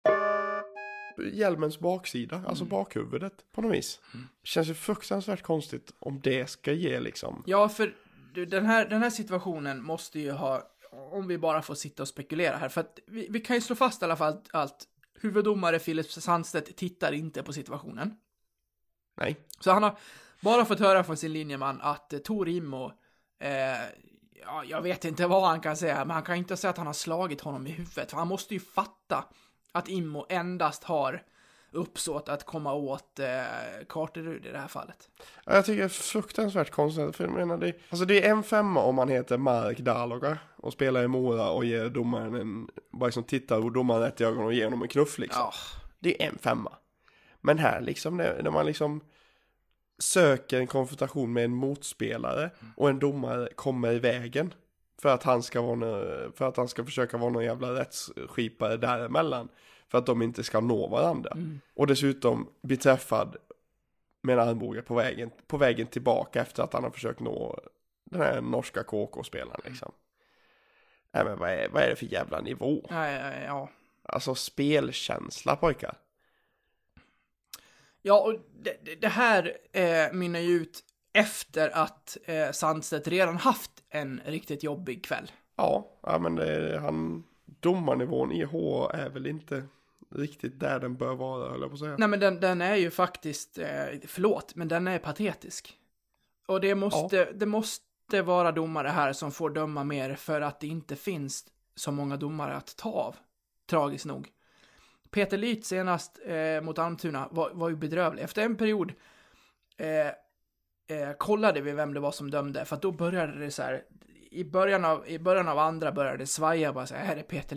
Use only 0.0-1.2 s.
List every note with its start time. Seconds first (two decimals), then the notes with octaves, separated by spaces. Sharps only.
0.06 G#3 G4 D5 D#5
0.76 G#5